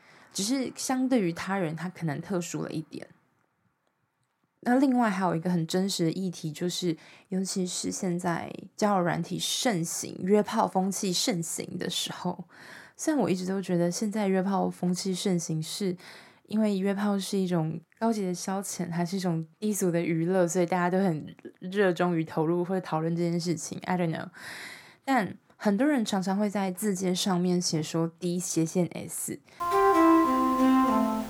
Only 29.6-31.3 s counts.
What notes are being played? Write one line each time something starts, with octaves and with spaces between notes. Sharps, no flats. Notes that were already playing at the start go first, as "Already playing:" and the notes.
Already playing: F4
G4
E4
C4
C4
B3
A3